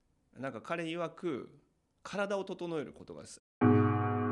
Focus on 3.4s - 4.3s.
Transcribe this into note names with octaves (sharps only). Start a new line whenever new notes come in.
G#2 B2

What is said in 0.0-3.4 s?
なんか彼曰く体を整えることが